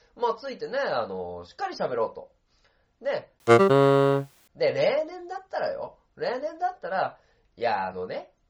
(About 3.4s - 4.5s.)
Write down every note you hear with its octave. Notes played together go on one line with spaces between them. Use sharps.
A#2
G3
C#3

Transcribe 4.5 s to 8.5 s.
で、例年だったらよ、例年だったら、いや、あのね、